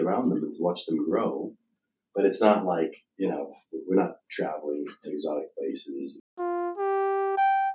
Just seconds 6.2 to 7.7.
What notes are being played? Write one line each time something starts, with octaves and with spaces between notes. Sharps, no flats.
F4
G4
G5